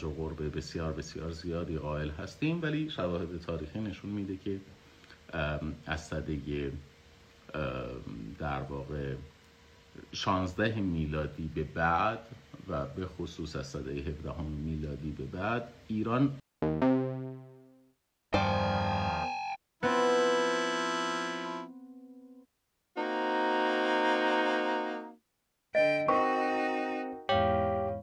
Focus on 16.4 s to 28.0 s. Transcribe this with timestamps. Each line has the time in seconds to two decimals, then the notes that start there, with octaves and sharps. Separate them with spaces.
16.62 D#2
16.82 C3
18.34 E2 G2 D#3 F3 C5 D5 G5 G#5
19.83 F3 B3 C4 E4
22.96 A#3 C4 D#4 F#4
25.75 D3 D#5 G5
26.08 C4 D#4 F#4 A#4 G5 C#6
27.29 E2 G#2 G4 C#5 F5